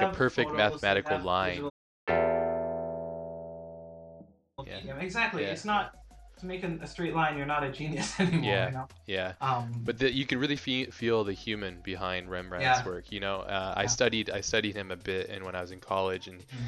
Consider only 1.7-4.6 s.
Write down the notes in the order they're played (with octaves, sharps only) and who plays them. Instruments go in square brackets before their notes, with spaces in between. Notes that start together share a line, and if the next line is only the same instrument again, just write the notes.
[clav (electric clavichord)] E2 F4 G4 A4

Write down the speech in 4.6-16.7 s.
Yeah, medium. Exactly. Yeah. It's not to make a, straight line. You're not a genius anymore. Yeah. You know? yeah. Um, But the, you can really fe- feel the human behind Rembrandt's Yeah. work. You know, uh, I studied I studied him a bit, and when I was in college, and mm,